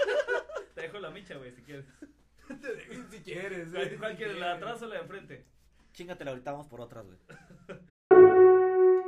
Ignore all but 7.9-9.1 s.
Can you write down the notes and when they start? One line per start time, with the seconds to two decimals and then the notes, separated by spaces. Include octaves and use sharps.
8.11 F#4